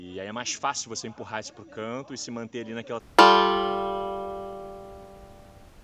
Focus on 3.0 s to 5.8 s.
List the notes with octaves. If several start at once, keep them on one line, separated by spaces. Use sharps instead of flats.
G3 F4 A4